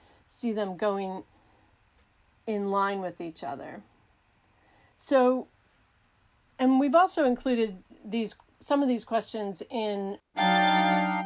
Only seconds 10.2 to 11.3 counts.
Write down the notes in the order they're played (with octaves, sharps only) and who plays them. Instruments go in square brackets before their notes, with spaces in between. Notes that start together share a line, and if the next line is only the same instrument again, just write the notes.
[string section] F#3 A6 [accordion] D4 D#4 F5 [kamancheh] G5